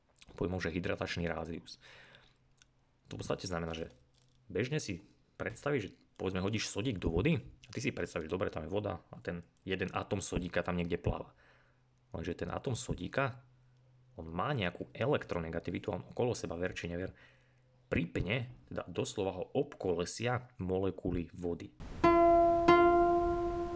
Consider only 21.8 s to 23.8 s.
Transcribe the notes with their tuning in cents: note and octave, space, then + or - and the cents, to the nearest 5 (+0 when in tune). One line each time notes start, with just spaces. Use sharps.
F4 -45
F4 -15